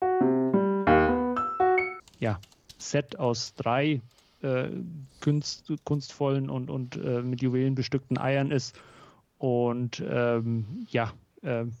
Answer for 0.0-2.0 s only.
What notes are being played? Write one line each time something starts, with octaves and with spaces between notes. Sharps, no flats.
F#4
C3
G3
D#2
B3
E6
F#4
C#7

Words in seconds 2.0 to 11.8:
ja, Set aus drei Kunst, kunstvollen und, und mit Juwelen bestückten Eiern ist. Und ähm, ja, äh,